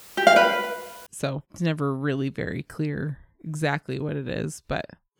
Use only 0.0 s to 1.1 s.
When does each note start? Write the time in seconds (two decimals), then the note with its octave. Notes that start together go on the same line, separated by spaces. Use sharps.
0.17 G4
0.27 F5
0.36 B4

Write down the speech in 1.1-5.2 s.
So it's never really very clear exactly what it is, but